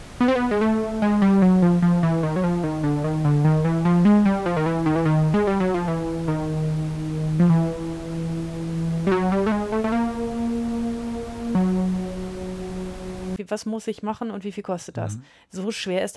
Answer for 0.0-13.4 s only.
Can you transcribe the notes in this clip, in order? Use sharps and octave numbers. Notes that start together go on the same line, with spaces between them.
B3
C4
B3
G#3
A3
G#3
G3
F#3
F3
F3
E3
D#3
F#3
F3
D#3
D3
D#3
D3
D#3
E3
F3
G#3
G3
F3
D#3
E3
D#3
E3
D#3
G#3
G3
F#3
F3
E3
D#3
F3
E3
G3
F#3
G3
A3
G#3
A3
A3
A#3
F#3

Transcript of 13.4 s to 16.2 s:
wie, was muss ich machen und wie viel kostet das? Mhm. So schwer ist